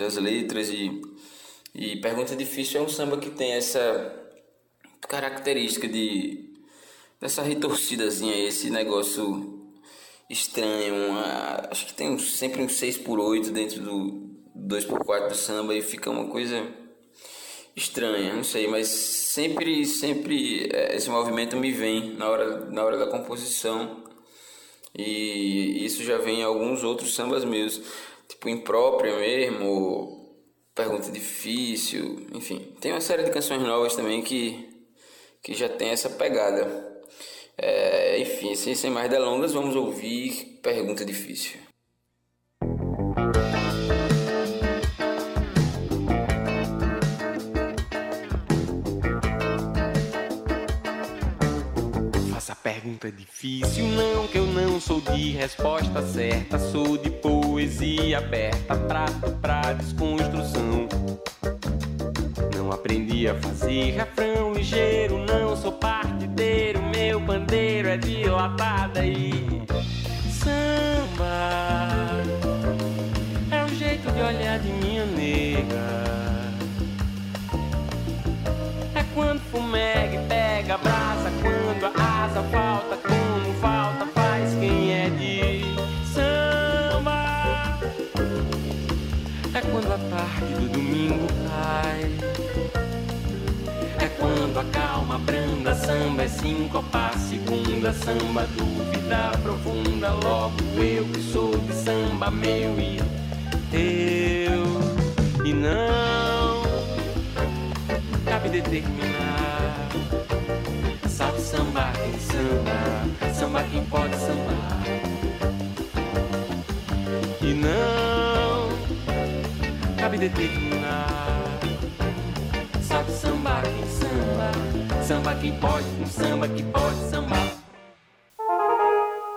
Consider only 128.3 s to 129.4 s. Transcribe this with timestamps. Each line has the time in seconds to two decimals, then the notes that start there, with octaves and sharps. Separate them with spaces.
128.39 A4
128.49 F4
128.59 G#4
128.69 A#4
128.79 G#4